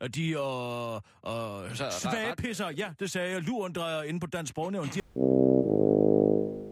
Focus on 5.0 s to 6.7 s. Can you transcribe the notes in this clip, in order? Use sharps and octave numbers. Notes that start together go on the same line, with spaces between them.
C2
G#1